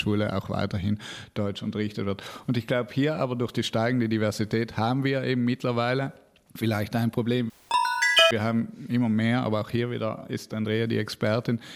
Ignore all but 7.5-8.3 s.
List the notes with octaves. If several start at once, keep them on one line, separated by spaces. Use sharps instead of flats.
A#5 B5
F#6
G#6 B6
E5 E6 G#6 D#7 F#7 G7